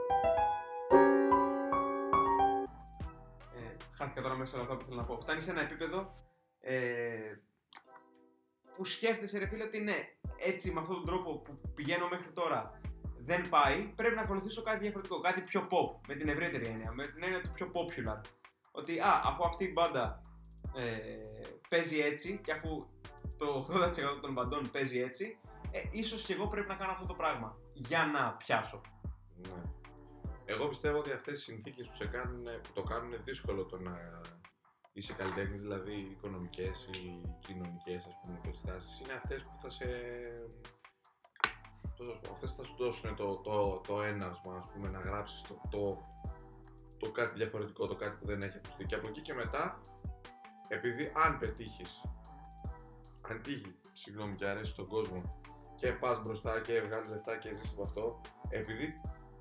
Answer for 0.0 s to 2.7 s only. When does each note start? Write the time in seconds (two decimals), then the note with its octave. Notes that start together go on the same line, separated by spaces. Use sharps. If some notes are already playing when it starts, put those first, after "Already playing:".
Already playing: B4
0.10 G5
0.24 E5
0.37 G#5
0.90 C#4 G4 C#5 A#5
1.31 B5
1.72 C#6
2.13 C#6
2.26 A#5
2.39 G5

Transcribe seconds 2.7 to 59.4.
Ε, χάθηκα τώρα μέσα σε όλα αυτά που θέλω να πω. Φτάνει σε ένα επίπεδο ε, που σκέφτεσαι, ρε φίλε, ότι ναι, έτσι με αυτόν τον τρόπο που πηγαίνω μέχρι τώρα δεν πάει, πρέπει να ακολουθήσω κάτι διαφορετικό, κάτι πιο pop, με την ευρύτερη έννοια, με την έννοια του πιο popular. Ότι, α, αφού αυτή η μπάντα ε, παίζει έτσι και αφού το 80% των μπαντών παίζει έτσι, ε, ίσως και εγώ πρέπει να κάνω αυτό το πράγμα για να πιάσω. Ναι. Εγώ πιστεύω ότι αυτές οι συνθήκες που, σε κάνουν, που το κάνουν δύσκολο το να είσαι καλλιτέχνης, δηλαδή οικονομικές ή κοινωνικές ας πούμε, περιστάσεις, είναι αυτές που θα σε... Αυτές θα σου δώσουν το, το, το ένασμα, ας πούμε, να γράψεις το, το, το κάτι διαφορετικό, το κάτι που δεν έχει ακουστεί. Και από εκεί και μετά, επειδή αν πετύχεις, αν τύχει, συγγνώμη και αρέσει στον κόσμο και πας μπροστά και βγάλεις λεφτά και ζήσει από αυτό, επειδή